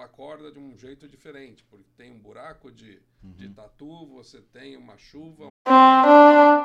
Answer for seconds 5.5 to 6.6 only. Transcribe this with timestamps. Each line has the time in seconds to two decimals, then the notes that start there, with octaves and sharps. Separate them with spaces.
5.68 C4
6.07 D4